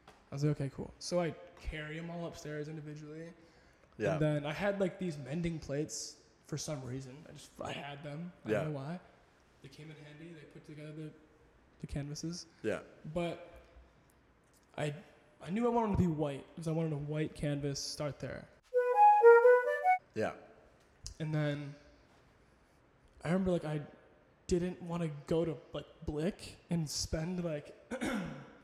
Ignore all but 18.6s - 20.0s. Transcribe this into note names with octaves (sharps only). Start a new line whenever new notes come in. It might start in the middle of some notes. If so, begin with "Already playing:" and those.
B4
G#5
A#4
B4
D5
F#5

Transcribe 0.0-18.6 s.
I was like, okay, cool. So I carry them all upstairs individually. yeah. And then I had like these mending plates for some reason. I just, I had them. I Yeah. don't know why. They came in handy. They put together the, the canvases. yeah. But I, I knew I wanted to be white because I wanted a white canvas. Start there.